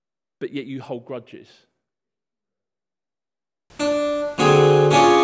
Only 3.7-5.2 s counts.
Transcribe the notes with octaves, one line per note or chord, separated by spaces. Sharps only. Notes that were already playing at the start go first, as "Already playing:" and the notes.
D4
D3 F#3 C4 G#4
C#4 D4 F4 G#4 C#5 D5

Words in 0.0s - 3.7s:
but yet you hold grudges.